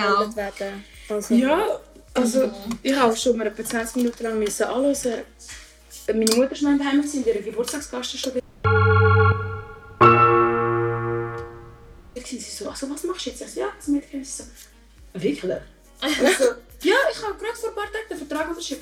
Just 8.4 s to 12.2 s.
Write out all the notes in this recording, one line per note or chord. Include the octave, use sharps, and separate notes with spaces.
G2 A4 G#5 C#6 F6
A#2 C#6 E6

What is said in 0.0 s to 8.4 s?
behandelt werden also, Ja, also ich habe schon mal etwa 20 Minuten lang müssen anhören. Meine Mutter war noch daheim, gewesen, ihre Geburtstagsgast war schon da.